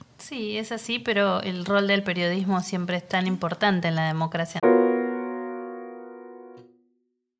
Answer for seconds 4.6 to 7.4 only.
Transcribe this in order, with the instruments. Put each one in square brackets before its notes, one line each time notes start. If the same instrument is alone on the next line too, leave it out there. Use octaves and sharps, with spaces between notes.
[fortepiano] B3 F4 F#4 A#4 C#5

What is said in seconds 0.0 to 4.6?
Sí, es así, pero el rol del periodismo siempre es tan importante en la democracia,